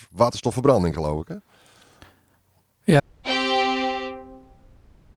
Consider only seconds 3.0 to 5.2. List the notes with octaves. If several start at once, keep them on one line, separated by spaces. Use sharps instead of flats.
C4 G4 G5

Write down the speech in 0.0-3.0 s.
waterstofverbranding, geloof ik. Hè? Ja,